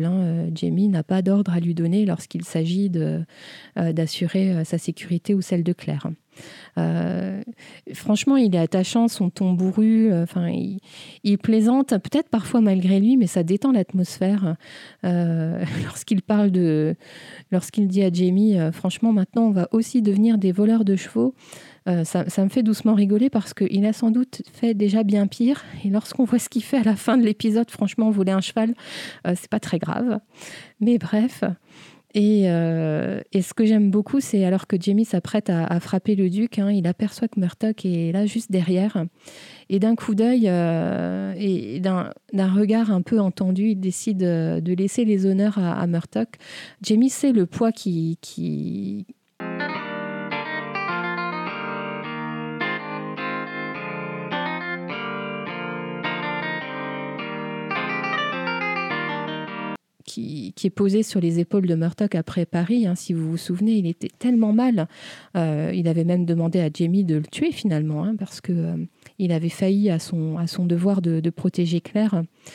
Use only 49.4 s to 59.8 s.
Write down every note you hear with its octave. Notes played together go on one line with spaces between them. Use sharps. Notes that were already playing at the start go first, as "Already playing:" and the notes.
Already playing: F3 G#3 C4
D4
D#4
D#3 G3 A#3 D4
D3 G3 A#3 D4
D#4
G4
F3 A#3 F4
F4
F4
D#4
D3 G3 A#3
D#3 A#3
D#3 G#3 C4 F4
D4
D#3 G#3 C4 F4
F4
D3 F3 G#3
F3 C4 D4
D#4
F4
D3 G3 A#3
D3 F3 A#3
D3 F3 A#3 D#4
D4
D#4
D3 G3 C4
D#3 G3 A#3
G4
D3 F3 G#3 C4 F4
G4
G4
D#5
D5
F3 C4
A#4
G#4
G4
D#3 G3 A#3 F4
D4
D#4
D#3 G3 A#3